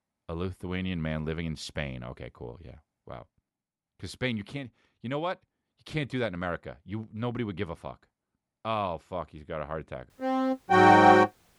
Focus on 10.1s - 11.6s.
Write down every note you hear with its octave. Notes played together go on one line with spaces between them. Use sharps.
C4
G#2 F#3 F#4 G5